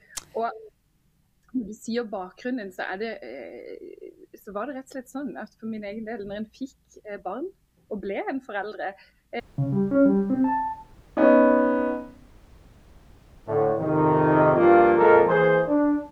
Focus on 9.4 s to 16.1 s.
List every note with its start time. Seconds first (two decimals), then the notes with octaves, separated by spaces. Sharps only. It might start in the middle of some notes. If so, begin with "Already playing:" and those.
9.58 C#3
9.72 G3
9.91 C#4
10.06 G3
10.30 C4
10.44 A5
11.17 B3 C#4 D#4
13.47 A2 D3 A3
13.79 F2 G#2 C3 D#3
14.56 G2 F3 A#3 F4
14.97 F2 A#2 F3 G#3 A4 A#4
15.28 E3 A#3 G#4 C5
15.67 D4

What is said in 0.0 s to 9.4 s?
Og når du sier bakgrunnen, så, det, eh, så var det rett og slett sånn at for min egen del, når en fikk eh, barn og ble en foreldre,